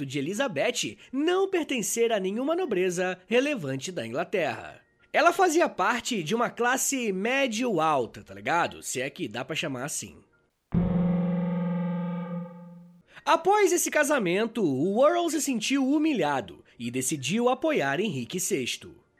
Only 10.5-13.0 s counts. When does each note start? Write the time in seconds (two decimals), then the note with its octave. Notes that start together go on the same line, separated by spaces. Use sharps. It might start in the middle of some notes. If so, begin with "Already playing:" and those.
10.74 F3 G3